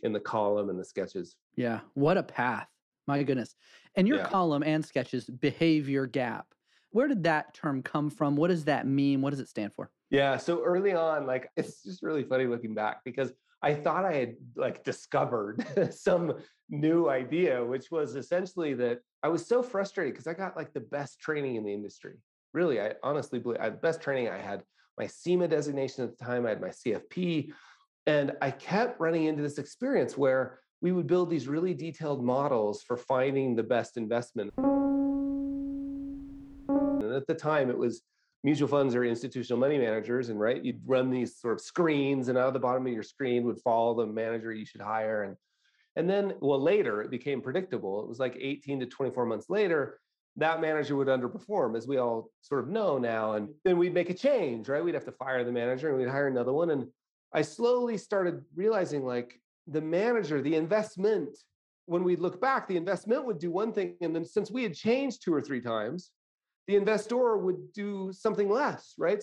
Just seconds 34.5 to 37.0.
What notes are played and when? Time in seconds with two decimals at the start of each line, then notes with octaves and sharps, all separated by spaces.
34.58 C4
34.64 C#4
36.69 C#4
36.76 D4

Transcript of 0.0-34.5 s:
in the column and the sketches. Yeah. What a path. My goodness. And your yeah. column and sketches, behavior gap. Where did that term come from? What does that mean? What does it stand for? Yeah. So early on, like it's just really funny looking back because I thought I had like discovered some new idea, which was essentially that I was so frustrated because I got like the best training in the industry. Really, I honestly believe I had the best training I had my CIMA designation at the time, I had my CFP. And I kept running into this experience where we would build these really detailed models for finding the best investment.